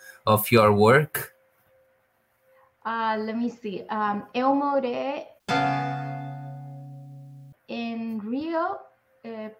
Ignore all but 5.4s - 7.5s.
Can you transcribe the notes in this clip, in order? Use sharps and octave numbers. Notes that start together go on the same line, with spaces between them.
C#3 B3 F5 A5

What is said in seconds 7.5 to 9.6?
em Rio eh,